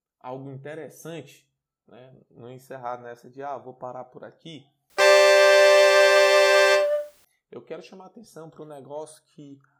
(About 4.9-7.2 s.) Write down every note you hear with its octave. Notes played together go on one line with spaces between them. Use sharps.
G4 C5 D5 A5